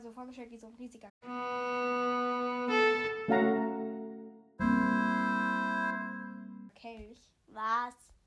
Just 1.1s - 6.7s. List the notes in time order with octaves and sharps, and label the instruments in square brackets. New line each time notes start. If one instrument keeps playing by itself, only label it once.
[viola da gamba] B3
A4
[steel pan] A3 C#4 F#4 F5 F#5 A#5
[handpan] G3 A#3 C4 [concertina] E4 C5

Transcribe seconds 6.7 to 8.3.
Kelch. Was?